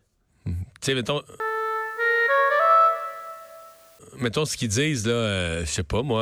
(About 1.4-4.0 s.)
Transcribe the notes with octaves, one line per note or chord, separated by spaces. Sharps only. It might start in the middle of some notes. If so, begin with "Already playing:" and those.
Already playing: A4
A#4
C#5
D5
E5